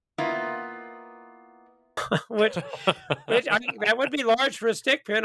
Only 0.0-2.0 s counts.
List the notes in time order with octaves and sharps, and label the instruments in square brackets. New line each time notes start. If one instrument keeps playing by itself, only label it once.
[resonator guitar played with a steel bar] A#3 B3 E4 F4 D#5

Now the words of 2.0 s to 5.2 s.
which which I, that would be large for a stick pin.